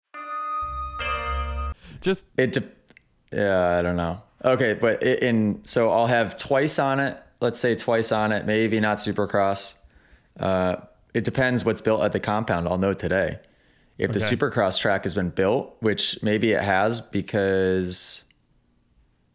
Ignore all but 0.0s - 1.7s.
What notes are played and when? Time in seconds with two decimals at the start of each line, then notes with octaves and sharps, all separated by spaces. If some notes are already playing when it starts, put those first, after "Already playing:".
0.14 D4 D#6
0.62 C2
0.99 C#2 A#3 C5 D5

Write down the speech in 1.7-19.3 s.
just It, de- yeah, I don't know. Okay, but it, in so I'll have twice on it. Let's say twice on it. Maybe not Supercross. Uh, it depends what's built at the compound. I'll know today. If the Supercross track has been built, which maybe it has, because